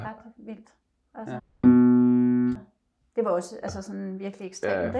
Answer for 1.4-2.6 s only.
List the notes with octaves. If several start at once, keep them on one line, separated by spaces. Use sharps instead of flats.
B2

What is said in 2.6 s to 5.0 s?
ja. Det var også altså sådan virkelig ekstremt, Ja, ja.